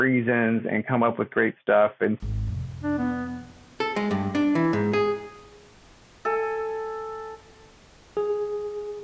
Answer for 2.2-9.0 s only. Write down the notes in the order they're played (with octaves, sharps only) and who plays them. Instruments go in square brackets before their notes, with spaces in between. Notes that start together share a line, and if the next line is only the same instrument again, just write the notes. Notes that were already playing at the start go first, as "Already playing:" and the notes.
[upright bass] G#1
F2 C3
[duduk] D4
B3
[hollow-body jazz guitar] A4
G#3
G2
D4
E3
G#2
G#4
[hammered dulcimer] A4 G#5
[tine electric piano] G#4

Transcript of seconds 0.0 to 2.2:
reasons and come up with great stuff and